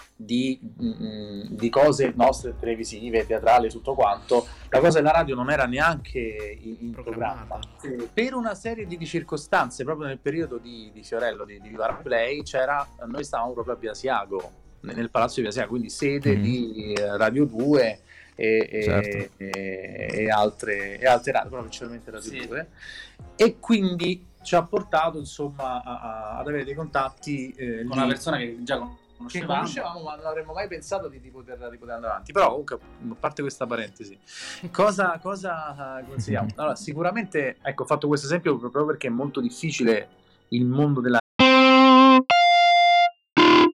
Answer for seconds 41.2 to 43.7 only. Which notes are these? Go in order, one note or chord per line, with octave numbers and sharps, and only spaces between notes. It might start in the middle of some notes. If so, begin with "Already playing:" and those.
C4
F5
D#4 F4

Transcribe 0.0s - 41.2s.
di, mh, di cose nostre televisive, teatrali, tutto quanto, la cosa della radio non era neanche in, in programma. Per una serie di, di circostanze, proprio nel periodo di, di Fiorello, di, di Viva Play, c'era, noi stavamo proprio a Biasiago, nel nel palazzo di Biasiago, quindi sede Mm. di eh, Radio 2 e, Certo. e- e altre, e altre radio, però principalmente Radio Sì. 2. E quindi ci ha portato insomma a- a- ad avere dei contatti eh, Con lì una persona che già che conoscevamo. conoscevamo ma non avremmo mai pensato di, di poter, di poter andare avanti però comunque a parte questa parentesi cosa, cosa eh, consigliamo? allora sicuramente ecco ho fatto questo esempio proprio perché è molto difficile il mondo della